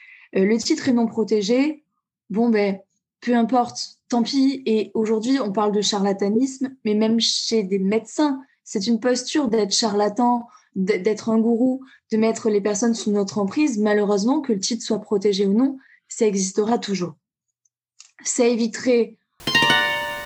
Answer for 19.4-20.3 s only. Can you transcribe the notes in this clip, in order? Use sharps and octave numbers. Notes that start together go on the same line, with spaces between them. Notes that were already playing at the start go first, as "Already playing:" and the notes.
C6
A#5
D5
F#5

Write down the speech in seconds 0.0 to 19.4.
Euh, le titre est non protégé. Bon, ben, peu importe, tant pis. Et aujourd'hui, on parle de charlatanisme, mais même chez des médecins, c'est une posture d'être charlatan, d'être un gourou, de mettre les personnes sous notre emprise. Malheureusement, que le titre soit protégé ou non, ça existera toujours. Ça éviterait